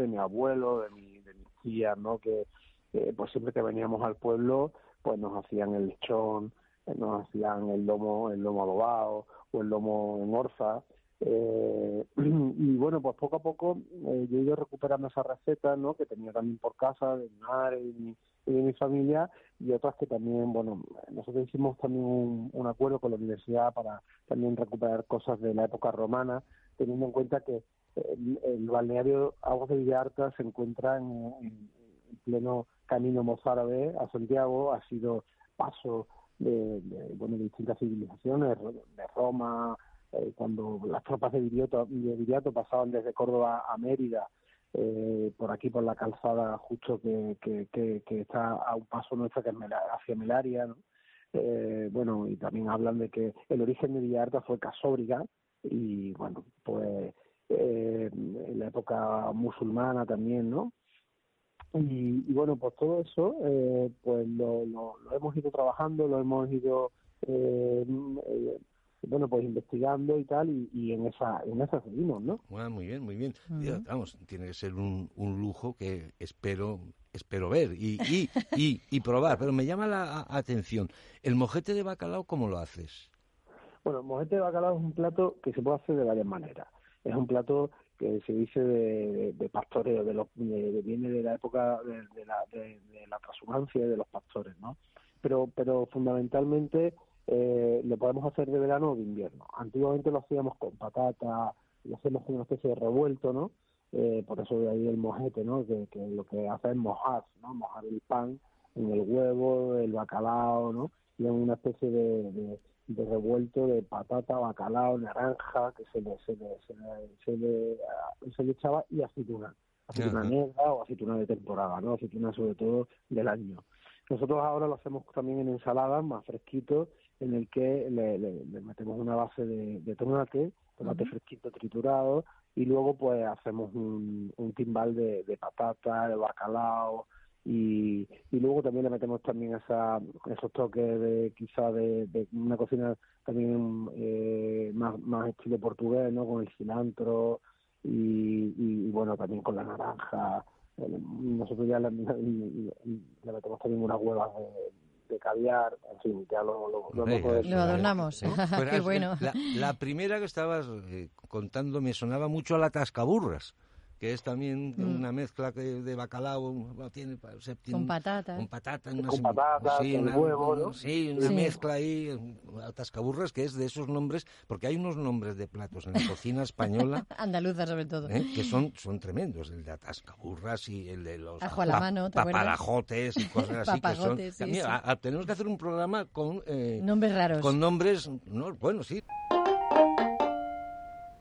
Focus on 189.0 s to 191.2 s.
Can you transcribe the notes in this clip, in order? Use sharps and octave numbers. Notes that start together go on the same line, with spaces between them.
G#5
F4 F5
G4 G5
A#5
D4
D#4 G5
A#3
D4 F5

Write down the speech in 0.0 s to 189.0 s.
De mi abuelo, de, mi, de mis tías, ¿no? Que, eh, pues siempre que veníamos al pueblo, pues nos hacían el lechón, nos hacían el lomo, el lomo adobado o el lomo en orza, eh, y bueno, pues poco a poco eh, yo he ido recuperando esas recetas, ¿no? Que tenía también por casa, de mi madre y, de mi familia, y otras que también, bueno, nosotros hicimos también un, acuerdo con la universidad para también recuperar cosas de la época romana, teniendo en cuenta que el, el balneario Aguas de Villarta se encuentra en, en- en pleno camino mozárabe a Santiago, ha sido paso de, de, bueno, de distintas civilizaciones, de Roma, eh, cuando las tropas de Viriato, de Viriato pasaban desde Córdoba a Mérida, eh, por aquí por la calzada justo que, que, que, que está a un paso nuestro que es hacia Melaria, ¿no? Eh, bueno, y también hablan de que el origen de Villarta fue Casóbriga y bueno, pues eh, en la época musulmana también, ¿no? Y, y bueno, pues todo eso, eh, pues lo, lo, lo hemos ido trabajando, lo hemos ido, eh, eh, bueno, pues investigando y tal, y, y en esa en esa seguimos, ¿no? Bueno, muy bien, muy bien. Vamos, tiene que ser un, un lujo que espero espero ver y, y, y, y probar. Pero me llama la atención. ¿El mojete de bacalao cómo lo haces? Bueno, el mojete de bacalao es un plato que se puede hacer de varias maneras. Es un plato que se dice de, de- pastoreo, de los, de- viene de la época de, la, de, transhumancia y de los pastores, ¿no? Pero, pero fundamentalmente eh, lo podemos hacer de verano o de invierno. Antiguamente lo hacíamos con patata, lo hacemos con una especie de revuelto, ¿no? Eh, por eso de ahí el mojete, ¿no? Que, que lo que hace es mojar, ¿no? Mojar el pan en el huevo, el bacalao, ¿no? Y en una especie de, de, revuelto de patata, bacalao, naranja, que se le, se le, se le, se le, ah, se le echaba y aceituna, aceituna negra o aceituna de temporada, ¿no? Aceituna sobre todo del año. Nosotros ahora lo hacemos también en ensaladas, más fresquito, en el que le, le- le metemos una base de, de tomate, tomate fresquito triturado, y luego pues hacemos un, un timbal de, de patata, de bacalao, y, y luego también le metemos también esa, esos toques de quizá de, de una cocina también eh, más, más estilo portugués, ¿no? Con el cilantro y, y, bueno, también con la naranja. Eh, Nosotros ya le, metemos también unas huevas de, de caviar, en fin, ya lo, lo, lo hemos Hombre, hecho. Lo adornamos. Qué bueno. La, la primera que estabas eh, contando me sonaba mucho a la tascaburras, que es también una mezcla que de bacalao, tiene, pa- o sea, tiene Mm. Con patata. Con patata, una Con patata, sí, con una, huevo, ¿no? Sí, una Sí. mezcla ahí, eh, atascaburras, que es de esos nombres, porque hay unos nombres de platos en la cocina española Andaluza, sobre todo. ¿eh? que son, son tremendos, el de atascaburras y el de los Ajo a la mano, paparajotes y cosas así que son. Sí, Mira, sí. a- a- tenemos que hacer un programa con eh, Nombres raros. con nombres, no, bueno, sí,